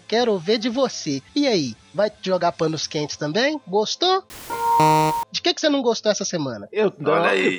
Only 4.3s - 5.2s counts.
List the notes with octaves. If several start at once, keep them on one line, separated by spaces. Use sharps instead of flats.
A#4 A#5 C6
D#3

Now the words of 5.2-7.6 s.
De que, que você não gostou essa semana? Eu não, aí.